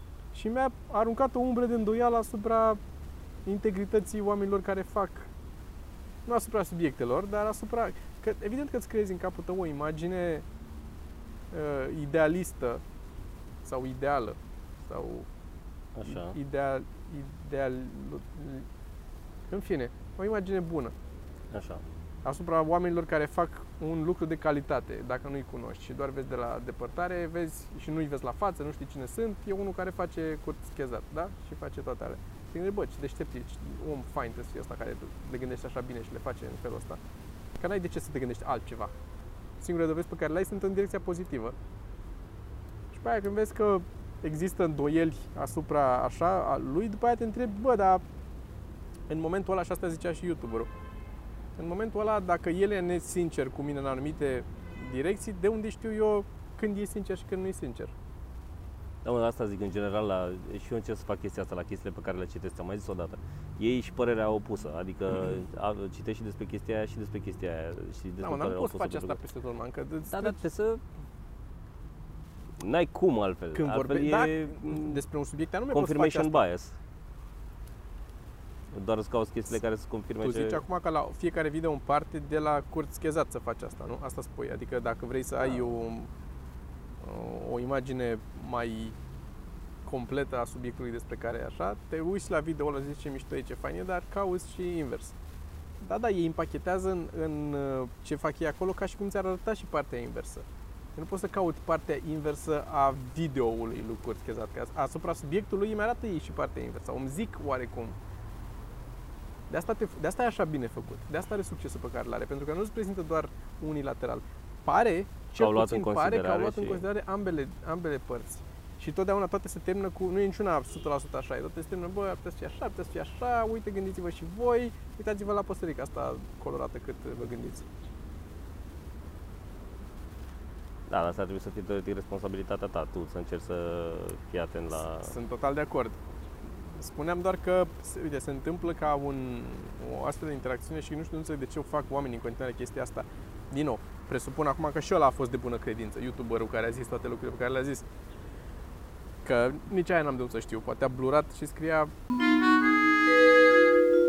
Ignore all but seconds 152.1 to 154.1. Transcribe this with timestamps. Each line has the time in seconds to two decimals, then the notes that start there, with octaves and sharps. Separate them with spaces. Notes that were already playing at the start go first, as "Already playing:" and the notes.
Already playing: B3
152.20 D#4 F4
152.41 F#4
152.63 D#4 G#4
153.07 B4
153.50 F4
153.93 F4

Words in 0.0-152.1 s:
și mi-a aruncat o umbră de îndoială asupra integrității oamenilor care fac nu asupra subiectelor, dar asupra că evident că îți creezi în capul tău o imagine uh, idealistă sau ideală sau Așa. ideal, ideal în fine, o imagine bună Așa. asupra oamenilor care fac un lucru de calitate, dacă nu-i cunoști și doar vezi de la depărtare, vezi și nu-i vezi la față, nu știi cine sunt, e unul care face curt schezat, da? Și face toate alea. Și gândești, bă, ce deștept e, ce om fain trebuie să fie ăsta care le gândește așa bine și le face în felul ăsta. Că n-ai de ce să te gândești altceva. Singurele dovezi pe care le ai sunt în direcția pozitivă. Și pe aia când vezi că există îndoieli asupra așa a lui, după aia te întrebi, bă, dar în momentul ăla, și asta zicea și YouTuberul, în momentul ăla, dacă el e nesincer cu mine în anumite direcții, de unde știu eu când e sincer și când nu e sincer? Da, mă, asta zic în general, la, și eu încerc să fac chestia asta la chestiile pe care le citesc, am mai zis odată. Ei și părerea opusă, adică a, citești și despre chestia aia și despre chestia aia și despre Da, mă, dar nu părerea poți opusă, face asta pentru peste tot, man, că îți că- Da, dar trebuie să... N-ai cum altfel. când altfel vorbești e da, despre un subiect anume poți face confirmation asta. bias. Doar îți cauți chestiile care să confirme Tu ce... zici acum că la fiecare video în parte de la curt schezat să faci asta, nu? Asta spui. Adică dacă vrei să ai Da. o, o imagine mai completă a subiectului despre care e așa, te uiți la video ăla, zici ce mișto e, ce fain e, dar cauți și invers. Da, da, ei împachetează în, în uh, ce fac ei acolo ca și cum ți-ar arăta și partea inversă. Eu nu poți să cauți partea inversă a videoului lui Kurt Chezat, că asupra subiectului îmi arată ei și partea inversă. Îmi zic oarecum de asta, te, de asta e așa bine făcut. De asta are succesul pe care îl are. Pentru că nu îți prezintă doar unilateral. Pare, cel au luat puțin în pare că au considerare luat în și- considerare ambele, ambele părți. Și totdeauna toate se termină cu, nu e niciuna 100% așa, e toate se termină, bă, ar putea să fie așa, ar putea să fie așa, uite, gândiți-vă și voi, uitați-vă la păsărica asta colorată cât vă gândiți. Da, dar asta trebuie să fie teoretic responsabilitatea ta, tu să încerci să fii atent la... Sunt total de acord. Spuneam doar că, se- uite, se întâmplă ca un, o astfel de interacțiune și nu știu nu înțeleg de ce o fac oamenii în continuare chestia asta. Din nou, presupun acum că și ăla a fost de bună credință, youtuberul care a zis toate lucrurile pe care le-a zis. Că nici aia n-am de unde să știu, poate a blurat și scria